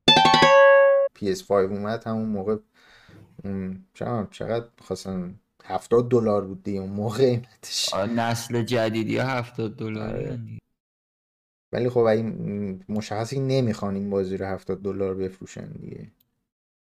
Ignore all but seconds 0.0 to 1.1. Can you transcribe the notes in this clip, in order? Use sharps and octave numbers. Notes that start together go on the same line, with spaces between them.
A5
G5
C#6
B5
C#5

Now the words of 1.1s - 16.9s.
PS5 اومد همون موقع اون چقدر خواستن 70 دلار بود دیگه اون موقع قیمتش. نسل جدیدی ها 70 دلاره آره. ولی خب م- مشخصی نمی‌خوان این بازی رو 70 دلار بفروشن دیگه.